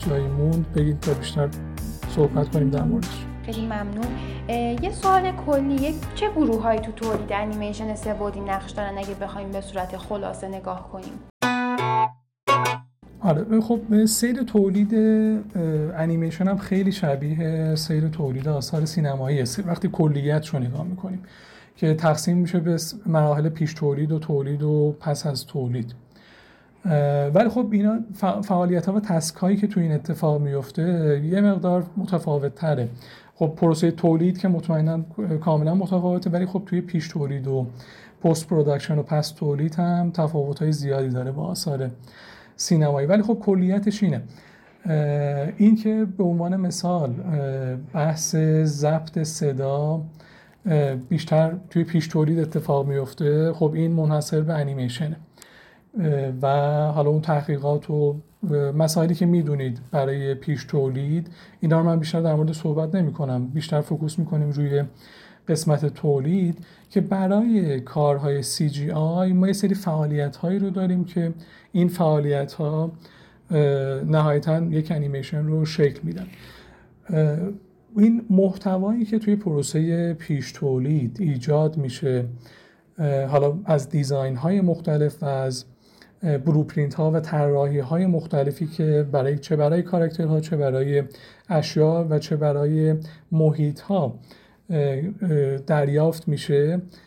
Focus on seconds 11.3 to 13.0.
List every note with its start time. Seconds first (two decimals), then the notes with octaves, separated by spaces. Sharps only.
11.42 B3 B4
11.78 B2 A3
12.48 B2 A3 C#4 C#5
12.65 B3 B4